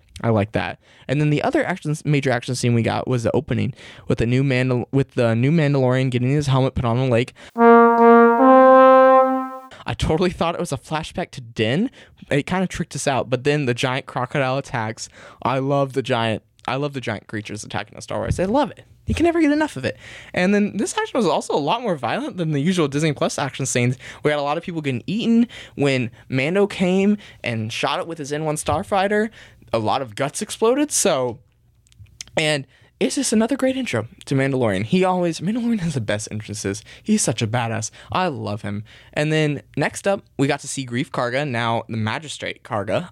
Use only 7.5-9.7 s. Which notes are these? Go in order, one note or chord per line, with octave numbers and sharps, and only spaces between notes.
A#3
A#3
C4